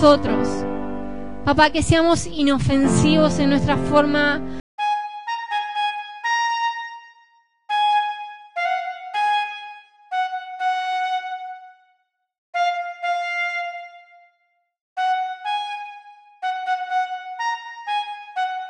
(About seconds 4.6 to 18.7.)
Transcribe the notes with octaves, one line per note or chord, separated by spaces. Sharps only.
G#5
A#5
G#5
G#5
A#5
G#5
F5
F#5
G#5
F#5
F#5
F5
F5
F#5
G#5
F#5
F#5
F#5
A#5
G#5
F#5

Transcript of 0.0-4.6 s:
otros. Papá, que seamos inofensivos en nuestra forma